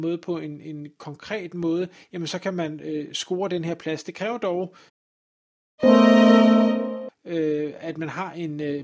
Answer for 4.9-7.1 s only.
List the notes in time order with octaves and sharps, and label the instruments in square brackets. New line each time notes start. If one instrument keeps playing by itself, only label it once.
[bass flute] A3 [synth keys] B3 C#4 [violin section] A#4 D#5 [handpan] C5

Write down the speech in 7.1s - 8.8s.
øh, at man har en øh,